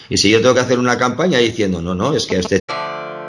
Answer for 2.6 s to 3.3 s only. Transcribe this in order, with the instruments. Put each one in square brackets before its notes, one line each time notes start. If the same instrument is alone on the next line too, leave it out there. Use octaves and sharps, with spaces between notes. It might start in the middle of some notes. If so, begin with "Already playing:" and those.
[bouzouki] D3 F3 A3 D5